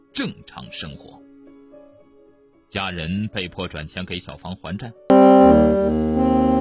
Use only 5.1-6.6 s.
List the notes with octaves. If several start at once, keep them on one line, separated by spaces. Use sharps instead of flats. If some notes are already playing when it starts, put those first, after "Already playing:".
Already playing: G3 C4
D#2
D#2
C4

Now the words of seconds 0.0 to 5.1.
正常生活。家人被迫转钱给小芳还债，